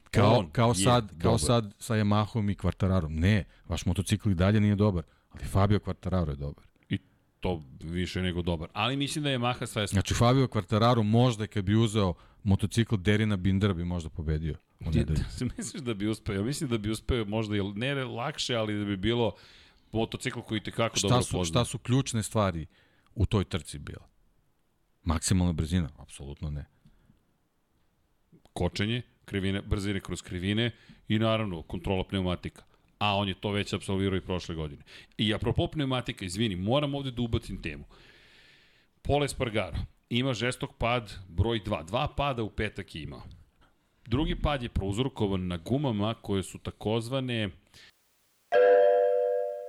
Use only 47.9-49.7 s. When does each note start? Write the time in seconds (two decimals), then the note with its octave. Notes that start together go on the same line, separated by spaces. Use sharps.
48.52 B4 D5 F5